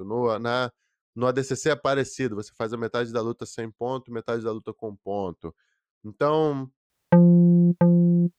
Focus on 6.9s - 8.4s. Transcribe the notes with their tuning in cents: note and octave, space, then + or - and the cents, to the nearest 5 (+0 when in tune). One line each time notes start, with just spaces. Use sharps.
F3 -10
F3 -15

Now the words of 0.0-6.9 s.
No, na, no ADCC é parecido, você faz a metade da luta sem ponto, metade da luta com ponto. Então,